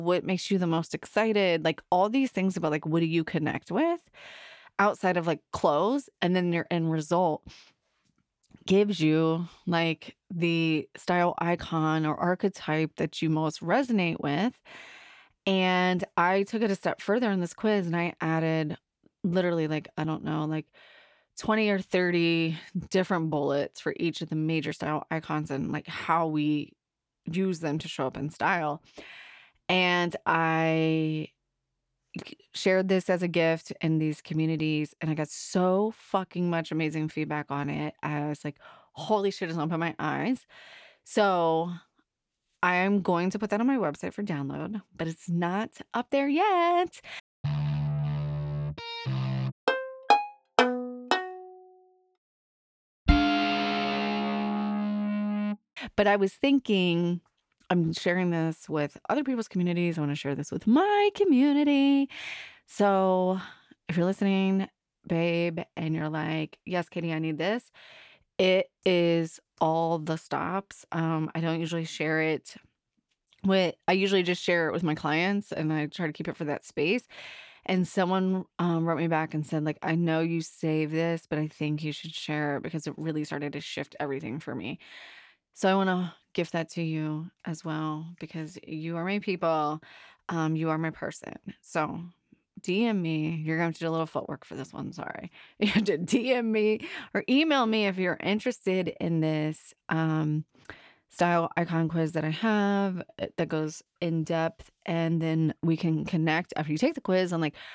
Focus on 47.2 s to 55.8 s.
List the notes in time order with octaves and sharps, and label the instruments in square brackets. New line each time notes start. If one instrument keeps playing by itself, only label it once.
[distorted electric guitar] D2
A#4
C2
[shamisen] C5
G#5
B3
F#4
[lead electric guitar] G#3 F5 [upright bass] D4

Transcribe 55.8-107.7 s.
But I was thinking, I'm sharing this with other people's communities. I want to share this with my community. So if you're listening, babe, and you're like, yes, Katie, I need this, it is all the stops. Um, I don't usually share it with, I usually just share it with my clients and I try to keep it for that space. And someone um, wrote me back and said, like, I know you save this, but I think you should share it because it really started to shift everything for me. So I want to gift that to you as well because you are my people. Um, you are my person. So DM me. You're going to do a little footwork for this one. Sorry. You have to DM me or email me if you're interested in this um, style icon quiz that I have uh, that goes in depth. And then we can connect after you take the quiz on like,